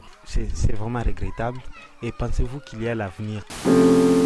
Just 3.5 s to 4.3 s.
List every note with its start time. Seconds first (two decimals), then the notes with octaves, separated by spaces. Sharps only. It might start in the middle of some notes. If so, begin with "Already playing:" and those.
3.65 C3 F3 A3 C#4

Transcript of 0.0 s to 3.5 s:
C'est vraiment regrettable. Et pensez-vous qu'il y a l'avenir